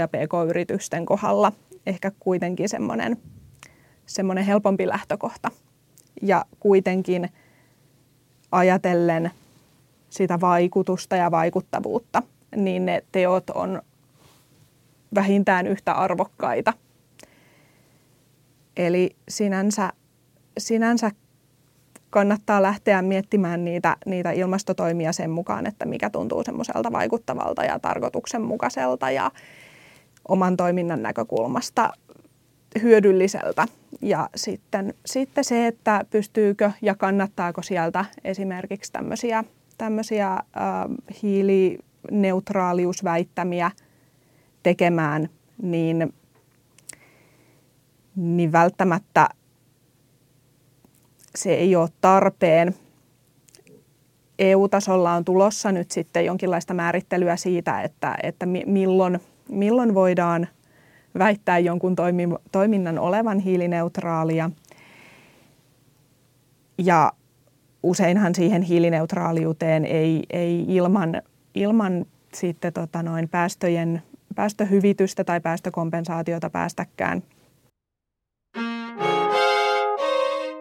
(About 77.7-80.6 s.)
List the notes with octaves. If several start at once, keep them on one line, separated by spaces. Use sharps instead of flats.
A#3
D3 F3 G#4 C#5
C5 F5 F#5
D#4 C5 C#5